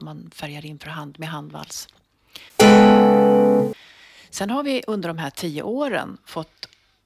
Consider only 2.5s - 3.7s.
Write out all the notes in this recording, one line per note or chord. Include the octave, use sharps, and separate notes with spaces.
C#3 G#3 B3 A4 B4 G5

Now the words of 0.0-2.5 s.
Man färgar in för hand med handvals.